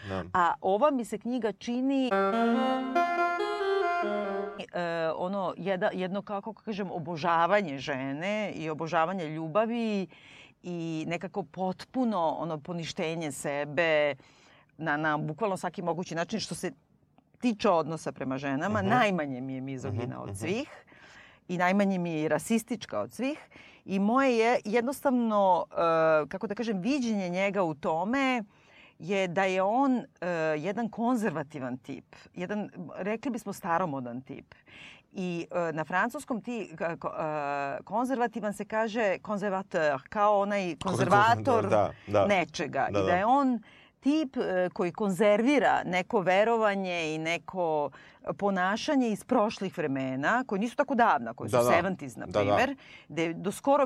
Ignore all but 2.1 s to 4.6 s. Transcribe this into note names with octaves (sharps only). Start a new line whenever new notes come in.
G3
A#3
C4
F4
F4
G#4
G4
F4
G#3
G3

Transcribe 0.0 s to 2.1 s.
da. A ova mi se knjiga čini